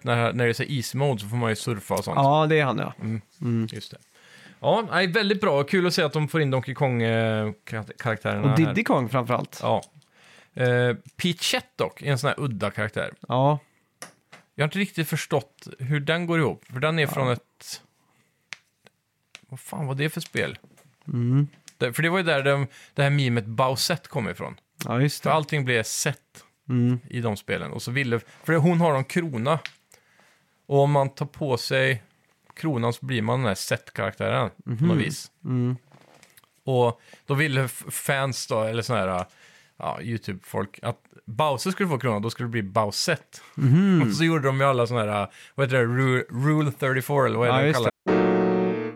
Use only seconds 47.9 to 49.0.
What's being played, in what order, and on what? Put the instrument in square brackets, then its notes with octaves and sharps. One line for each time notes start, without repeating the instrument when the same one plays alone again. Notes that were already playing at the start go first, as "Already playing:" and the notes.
[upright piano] A#2 A3 D#4 [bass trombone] F#3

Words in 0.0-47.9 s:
När, när det är så easy mode så får man ju surfa och sånt. Ja, det är han ja. Just det. Ja, nej, väldigt bra. Kul att se att de får in Donkey Kong-karaktärerna Och här. Diddy Kong framförallt. Ja. Eh, Peachette dock, är en sån här udda karaktär. Ja, Jag har inte riktigt förstått hur den går ihop. För den är från ett... Vad fan var det för spel? Mm. För det var ju där det, det här memet Bowsette kom ifrån. ja just För det. allting blev sett Mm. i de spelen. Och så ville... För hon har en krona. Och om man tar på sig kronan så blir man den här set-karaktären på något vis. Mm. Och då ville fans då, eller sådana här ja, YouTube-folk, att Bowser skulle få kronan, då skulle det bli Bowsette. Mhm. Och så gjorde de ju alla sådana här, vad heter det, Ru- Rule 34 eller vad är det Ja, de just det.